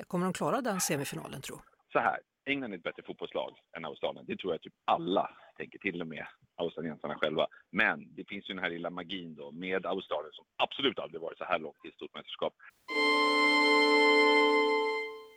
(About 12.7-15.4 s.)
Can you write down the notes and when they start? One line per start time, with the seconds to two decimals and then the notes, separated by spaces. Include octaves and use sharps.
12.92 C4 D4 A4 C6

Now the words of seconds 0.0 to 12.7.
Kommer de klara den semifinalen tro? Så här, England är ett bättre fotbollslag än Australien. Det tror jag typ alla tänker, till och med australiensarna själva. Men det finns ju den här lilla magin då med Australien som absolut aldrig varit så här långt i ett stort mästerskap.